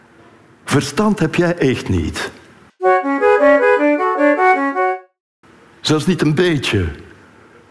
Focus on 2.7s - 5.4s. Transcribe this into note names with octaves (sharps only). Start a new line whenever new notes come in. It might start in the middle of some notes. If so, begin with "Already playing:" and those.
F#4 C#5
C#4
G#4 B4
C#4 D5
G#4 B4
D4
F#4 A4
D4 C#5
F#4 A4
C#4
F#4 C#5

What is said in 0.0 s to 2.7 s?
Verstand heb jij echt niet.